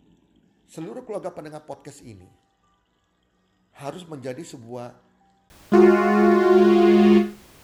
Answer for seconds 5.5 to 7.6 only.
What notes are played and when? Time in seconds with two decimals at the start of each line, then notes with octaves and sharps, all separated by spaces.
5.72 G#3 F4 F#4